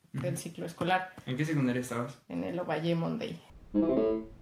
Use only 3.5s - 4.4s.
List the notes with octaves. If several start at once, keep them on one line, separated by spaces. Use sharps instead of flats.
G#2
E3
C3
A2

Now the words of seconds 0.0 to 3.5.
del ciclo escolar, ¿En qué secundaria estabas? en el Ovalle Monday.